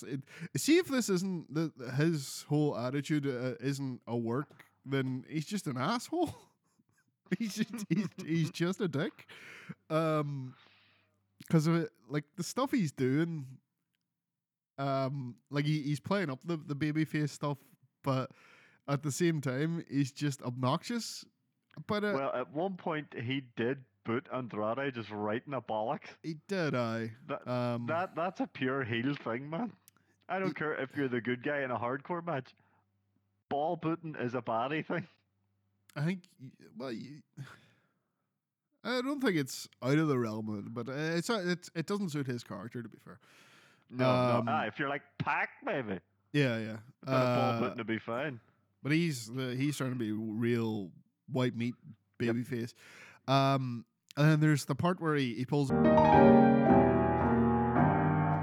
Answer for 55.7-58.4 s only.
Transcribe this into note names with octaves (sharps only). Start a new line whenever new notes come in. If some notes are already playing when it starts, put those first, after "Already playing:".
Already playing: E2 D#3 G3 A#3
D#4 D#5
A#5
G#5
D#2 C#3 G3 A#3 C#4 G4 G5
E2 B2 G3 C#4 E4
E2 B2 A#3
G1 G2 D#3